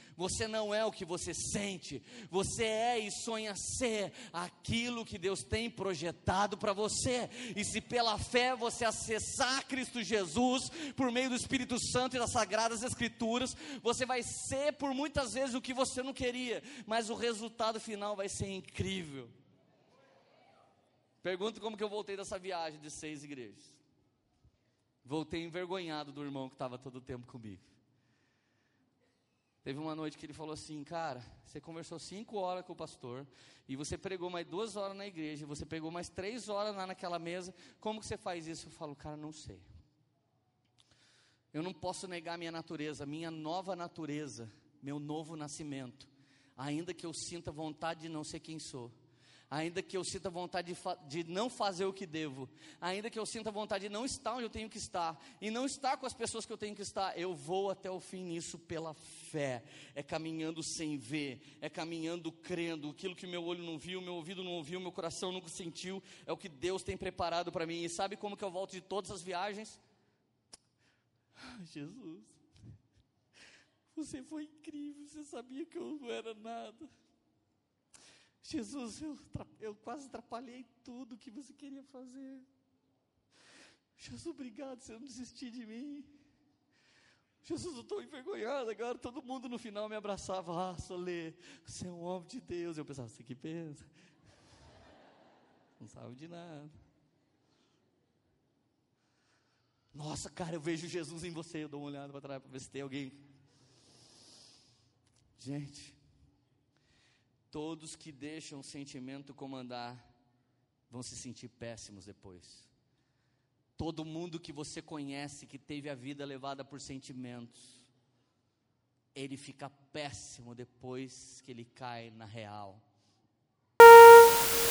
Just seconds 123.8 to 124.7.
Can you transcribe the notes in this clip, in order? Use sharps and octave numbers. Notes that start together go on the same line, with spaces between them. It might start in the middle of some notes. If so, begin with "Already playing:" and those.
Already playing: A#4